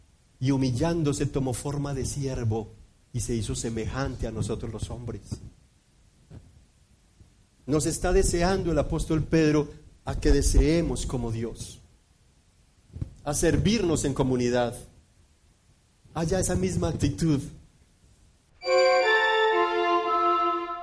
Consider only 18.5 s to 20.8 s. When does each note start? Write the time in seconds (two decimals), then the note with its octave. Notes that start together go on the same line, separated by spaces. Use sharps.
18.66 F#4 C5 D7
19.03 A4 A#5 A6
19.53 F4
20.07 F4 E6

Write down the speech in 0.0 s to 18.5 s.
y humillándose tomó forma de siervo y se hizo semejante a nosotros los hombres. Nos está deseando el apóstol Pedro a que deseemos como Dios, a servirnos en comunidad. Haya esa misma actitud.